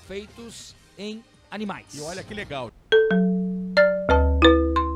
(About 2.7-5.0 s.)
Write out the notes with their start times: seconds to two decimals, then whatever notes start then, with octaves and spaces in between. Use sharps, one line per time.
2.92 A4
3.11 F#3
3.77 D5 F6 A6
4.09 D2 B4 A5
4.42 E4 B4
4.76 C6